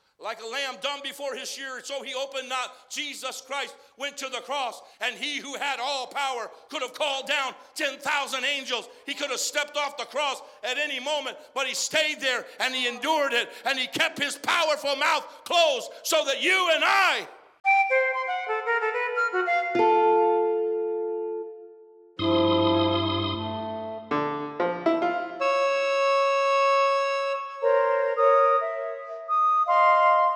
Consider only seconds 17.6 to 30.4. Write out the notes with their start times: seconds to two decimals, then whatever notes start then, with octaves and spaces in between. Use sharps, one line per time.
17.65 G5
17.90 C5
18.14 C6
18.27 F#5
18.48 A4
18.66 A#4
18.81 A4
18.93 B4
19.16 F6
19.33 F#4
19.46 F5
19.75 F4 A4
22.19 G2 F3 E4 C6 D#6
23.30 A3
24.11 D3
24.60 F3
24.86 E4
25.02 F4
25.41 C#5 E6
27.61 A#4 C5 C#5 A#5
28.17 A#4 C#5 D#6
28.58 E5
29.27 D#6
29.67 D#5 F5 C6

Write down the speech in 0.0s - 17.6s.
like a lamb dumb before his shearer. So he opened not. Jesus Christ went to the cross, and he who had all power could have called down 10,000 angels. He could have stepped off the cross at any moment, but he stayed there and he endured it, and he kept his powerful mouth closed so that you and I